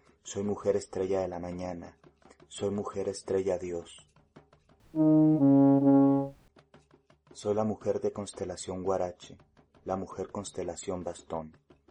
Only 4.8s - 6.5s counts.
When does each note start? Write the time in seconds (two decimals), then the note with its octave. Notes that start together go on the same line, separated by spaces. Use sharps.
4.96 D#3 D#4
5.39 C#3 C#4
5.81 C#3 C#4